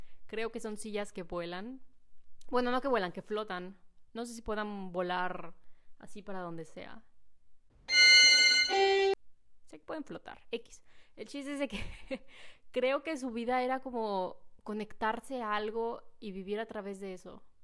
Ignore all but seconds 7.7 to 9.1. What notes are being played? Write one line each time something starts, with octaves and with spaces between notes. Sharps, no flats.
F#6 C7
G4